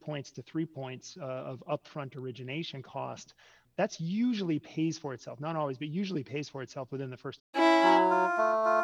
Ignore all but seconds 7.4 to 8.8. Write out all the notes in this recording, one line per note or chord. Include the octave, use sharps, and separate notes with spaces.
C#4 E4
F#3
F4
A3
F4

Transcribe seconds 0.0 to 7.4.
points to three points uh, of upfront origination cost, that's usually pays for itself, not always, but usually pays for itself within the first